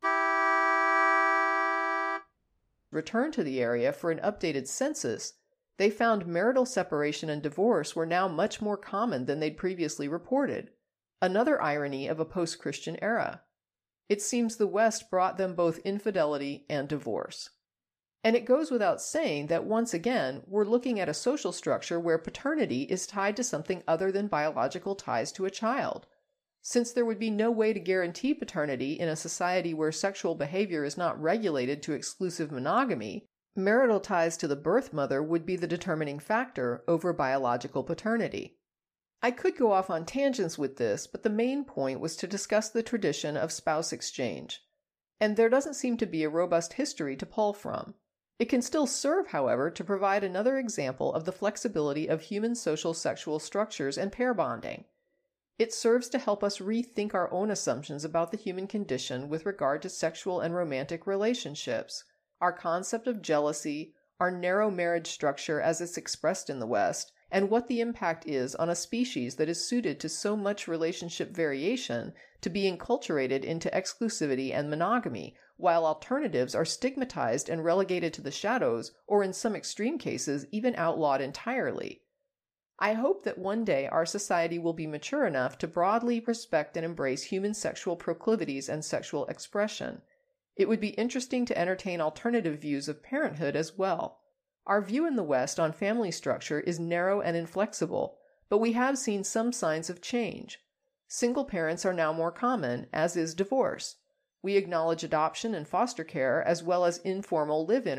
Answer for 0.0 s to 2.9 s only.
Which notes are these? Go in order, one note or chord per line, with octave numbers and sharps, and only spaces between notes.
E4 G4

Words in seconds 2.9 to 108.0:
returned to the area for an updated census, they found marital separation and divorce were now much more common than they'd previously reported. Another irony of a post Christian era. It seems the West brought them both infidelity and divorce. And it goes without saying that once again, we're looking at a social structure where paternity is tied to something other than biological ties to a child. Since there would be no way to guarantee paternity in a society where sexual behavior is not regulated to exclusive monogamy, marital ties to the birth mother would be the determining factor over biological paternity. I could go off on tangents with this, but the main point was to discuss the tradition of spouse exchange. And there doesn't seem to be a robust history to pull from. It can still serve, however, to provide another example of the flexibility of human social sexual structures and pair bonding. It serves to help us rethink our own assumptions about the human condition with regard to sexual and romantic relationships, our concept of jealousy, our narrow marriage structure as it's expressed in the West, and what the impact is on a species that is suited to so much relationship variation to be enculturated into exclusivity and monogamy, while alternatives are stigmatized and relegated to the shadows, or in some extreme cases, even outlawed entirely. I hope that one day our society will be mature enough to broadly respect and embrace human sexual proclivities and sexual expression. It would be interesting to entertain alternative views of parenthood as well. Our view in the West on family structure is narrow and inflexible, but we have seen some signs of change. Single parents are now more common, as is divorce. We acknowledge adoption and foster care as well as informal live in